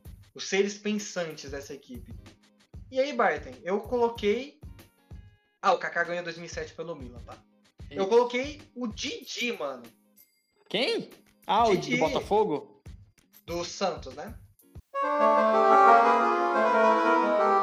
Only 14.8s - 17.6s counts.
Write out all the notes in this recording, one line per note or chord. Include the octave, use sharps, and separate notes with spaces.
C#5
D4 C5
A3 C#5
A3 C5
G4 A4
C#4 A4
A#3 A#4
G#4 B4
F4
C#4
A3 C5
B4
A3 A#4
B4
E4
B4
B3 A#4
G#3
G4 A4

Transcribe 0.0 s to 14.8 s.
Os seres pensantes dessa equipe. E aí, Barton, eu coloquei. Ah, o Kaká ganhou em 2007 pelo Milan, tá? Eu coloquei o Didi, mano, Quem? Ah, o Didi. do Botafogo? do Santos, né?